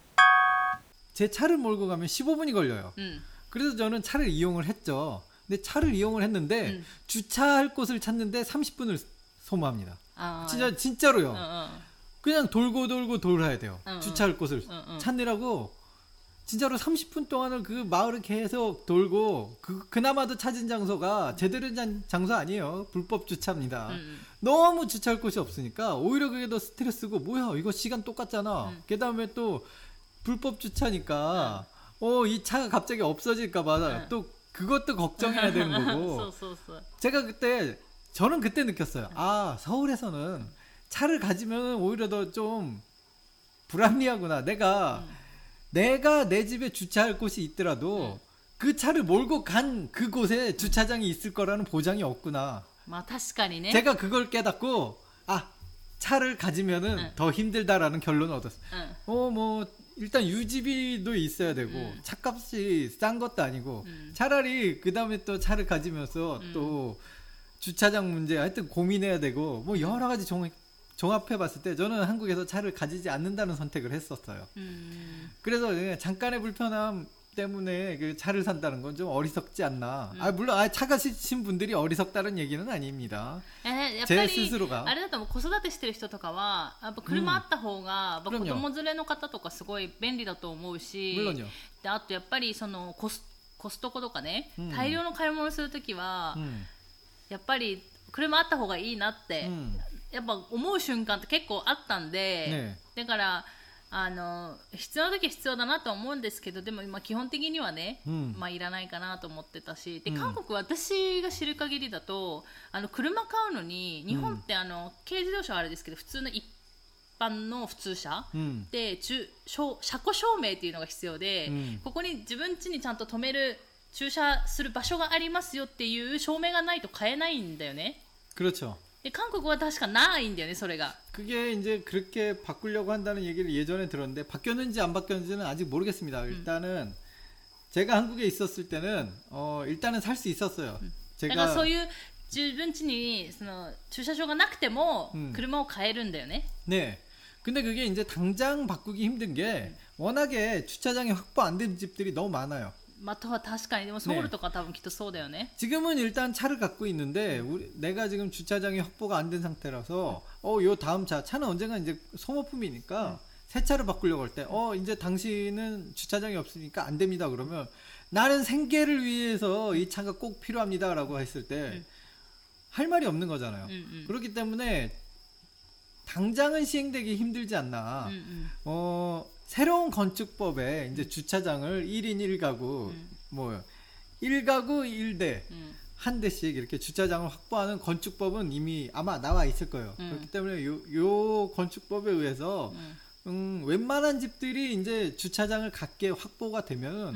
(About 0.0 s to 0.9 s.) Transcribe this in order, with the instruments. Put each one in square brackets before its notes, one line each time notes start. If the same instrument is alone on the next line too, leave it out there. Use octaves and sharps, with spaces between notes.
[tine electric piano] F#5 C#6 D#6 G6 G#6